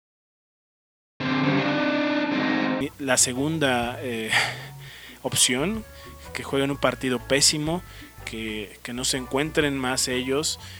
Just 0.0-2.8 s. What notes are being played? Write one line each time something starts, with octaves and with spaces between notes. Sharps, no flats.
D3 C4
C#3 G3
D4 D#4
C4 D#4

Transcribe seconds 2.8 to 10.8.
la segunda eh, opción, que jueguen un partido pésimo, que, que no se encuentren más ellos